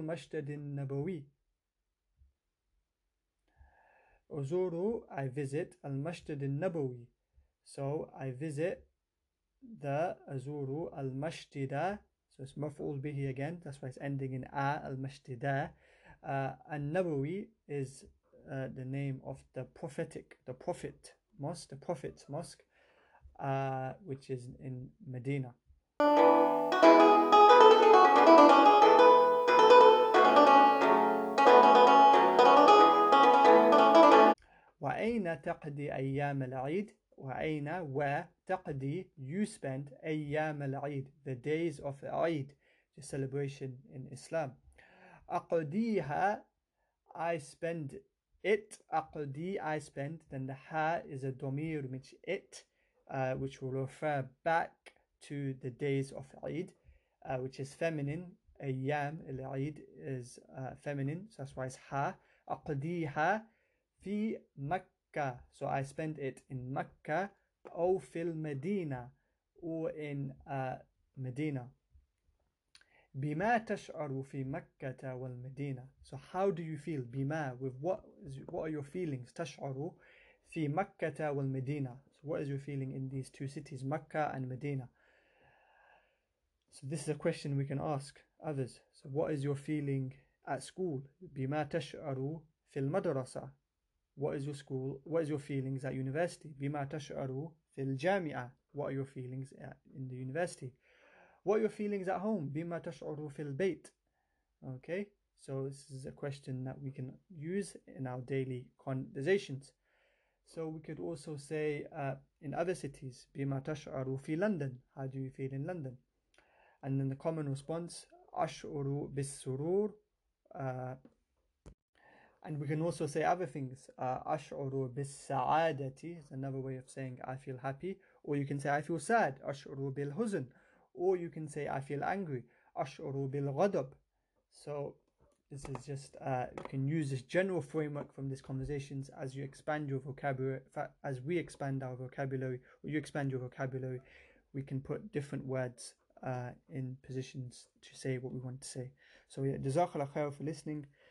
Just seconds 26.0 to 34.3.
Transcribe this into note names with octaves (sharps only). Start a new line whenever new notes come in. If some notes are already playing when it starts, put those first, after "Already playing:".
Already playing: D4
E3 B3
F#4
B2 G#3 B3 E4
G#4
G#4
B2 F#3 B3 B4
A4
A4
G#4
F#4
C#4
B2 G#3 B3 D4
E4
D4
C#4
G#4
E3 G#3 B3 A4
B4
B2 F#3 B4
A4
B4
A4
B2 F#3 A3 F#4
C#4
D4
C#4
C#3 F#3 A3
C#4
B2 F#3 A3 B3
C#4
B3
C#4
B2 F#3 A3
B3
C#4
D4
G#4
E3 G#3 B3
C#4
B3
C#4
E3 A3 B3
D4
C#4
E4
D4
B2 A3 C#4